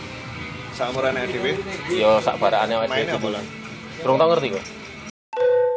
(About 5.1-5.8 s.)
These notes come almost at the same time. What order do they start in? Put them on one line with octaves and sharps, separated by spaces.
A5 B4 C5